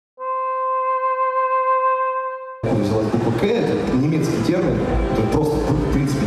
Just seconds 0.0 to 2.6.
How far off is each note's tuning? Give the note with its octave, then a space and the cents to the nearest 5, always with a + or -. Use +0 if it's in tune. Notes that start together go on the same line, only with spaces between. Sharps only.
C5 -10